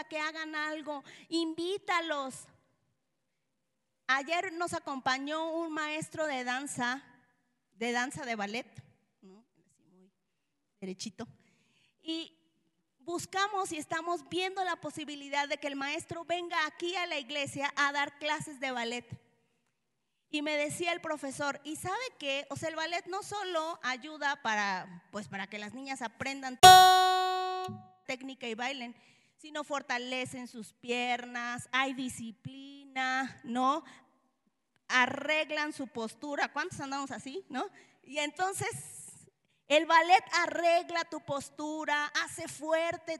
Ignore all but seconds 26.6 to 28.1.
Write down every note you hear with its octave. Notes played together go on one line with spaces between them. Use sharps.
F#4